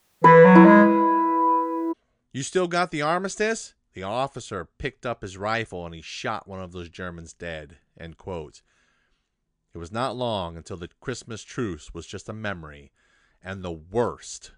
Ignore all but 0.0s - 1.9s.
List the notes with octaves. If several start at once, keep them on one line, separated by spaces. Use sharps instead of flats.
E3 B4
F#3
E4
G#3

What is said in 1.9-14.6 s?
You still got the armistice? The officer picked up his rifle and he shot one of those Germans dead. End quote. It was not long until the Christmas truce was just a memory and the worst